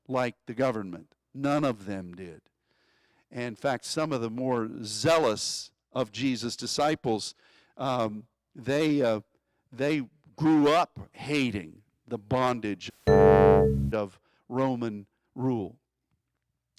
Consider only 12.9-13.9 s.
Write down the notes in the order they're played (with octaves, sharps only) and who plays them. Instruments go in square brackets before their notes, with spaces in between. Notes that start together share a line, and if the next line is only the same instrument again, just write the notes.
[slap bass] C#2 A#2 [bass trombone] G2 [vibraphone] A4